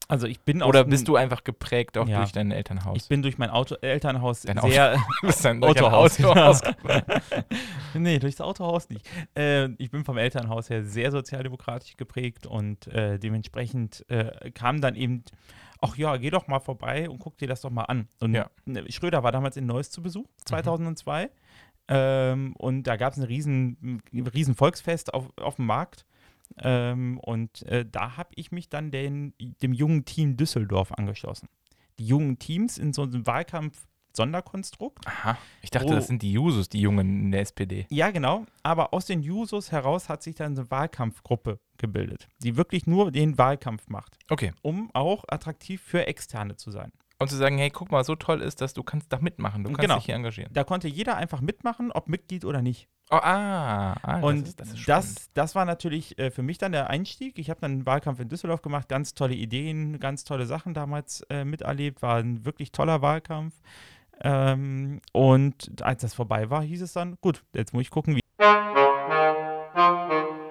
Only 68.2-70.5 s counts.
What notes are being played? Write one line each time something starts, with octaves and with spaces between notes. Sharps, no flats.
G#3
C#3
D#3
F3
D#3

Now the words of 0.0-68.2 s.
Also ich bin Oder bist du einfach geprägt auch Ja. durch dein Elternhaus? Ich bin durch mein Auto, Elternhaus Dein sehr. Du bist ein, durch ein Autohaus. Autohaus. nee, durchs Autohaus nicht. Äh, ich bin vom Elternhaus her sehr sozialdemokratisch geprägt und äh, dementsprechend äh, kam dann eben, ach ja, geh doch mal vorbei und guck dir das doch mal an. Und Ja. ne, Schröder war damals in Neuss zu Besuch, 2002. Ähm, und da gab es ein riesen, riesen Volksfest auf, auf dem Markt. Ähm, und äh, da habe ich mich dann den, dem jungen Team Düsseldorf angeschlossen. Die jungen Teams in so einem Wahlkampf-Sonderkonstrukt. Aha, ich dachte, Oh. das sind die Jusos, die Jungen in der SPD. Ja, genau. Aber aus den Jusos heraus hat sich dann eine Wahlkampfgruppe gebildet, die wirklich nur den Wahlkampf macht, Okay. um auch attraktiv für Externe zu sein. Und zu sagen, hey, guck mal, so toll ist das, du kannst da mitmachen, du kannst Genau. dich hier engagieren. Da konnte jeder einfach mitmachen, ob Mitglied oder nicht. Oh, ah, ah Und das ist, das, ist das, das, war natürlich äh, für mich dann der Einstieg. Ich habe dann einen Wahlkampf in Düsseldorf gemacht, ganz tolle Ideen, ganz tolle Sachen damals äh, miterlebt, war ein wirklich toller Wahlkampf. Ähm, und als das vorbei war, hieß es dann, gut, jetzt muss ich gucken, wie